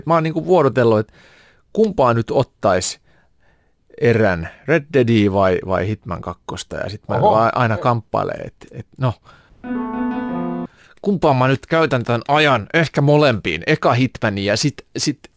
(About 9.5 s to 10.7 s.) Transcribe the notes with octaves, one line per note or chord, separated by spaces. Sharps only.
B3
A3
B3
B3
F3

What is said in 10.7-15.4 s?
kumpaan mä nyt käytän tämän ajan, ehkä molempiin, eka Hitmanin ja sitten sit